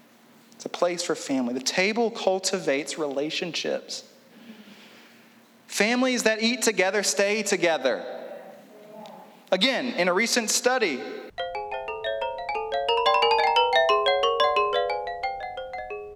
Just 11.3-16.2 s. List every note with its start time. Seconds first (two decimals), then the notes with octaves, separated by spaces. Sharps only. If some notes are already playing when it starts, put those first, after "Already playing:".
11.38 C5 F5
11.55 G#4 G#5
11.72 C5 E5 G5 A5
11.88 A4 A#5
12.04 C#5 E5
12.21 C5 A#5
12.38 F5
12.49 G#5
12.55 A4 A5
12.72 C#5 F5
12.89 A#4 A#5
12.97 B5
13.06 D5 G5 C6
13.14 B5
13.22 A#4 G#5
13.31 A5
13.39 D#5 G#5
13.44 G5 A#5
13.56 B4 A#5
13.73 E5 G5
13.89 G#4 C6
14.06 C#5 F#5
14.23 A#4 C#6
14.40 D5 F#5 C6
14.56 G#4 C6
14.73 B4 D5 F5
14.89 C5 G#5
15.07 F5
15.23 C5 G5
15.40 D#5 F#5
15.57 C5
15.73 D#5 F#5
15.90 G#4